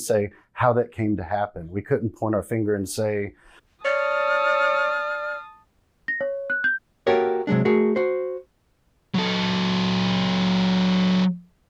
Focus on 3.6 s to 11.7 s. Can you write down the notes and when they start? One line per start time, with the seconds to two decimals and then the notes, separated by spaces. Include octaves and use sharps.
3.85 C#5 D5 A5 D#6 F6
6.08 A#6
6.21 C#5
6.50 F#6
6.64 G6
7.07 A#3 F#4 G4 A4 A#4 C#5
7.47 C3 F#3 G#3 D4
7.65 A3 F#4 G#4 A#4
7.96 F#4 C5
9.15 F#3 A4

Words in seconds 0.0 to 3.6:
say how that came to happen. We couldn't point our finger and say